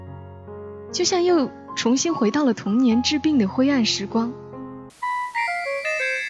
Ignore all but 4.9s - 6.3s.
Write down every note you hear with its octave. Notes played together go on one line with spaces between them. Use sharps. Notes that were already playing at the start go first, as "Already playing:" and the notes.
B5
A#5 B6 C7 D7
F5
C#5
D#5 A6 C7 E7
C5 G#6 C7 C#7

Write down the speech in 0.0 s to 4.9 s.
就像又重新回到了童年治病的灰暗时光。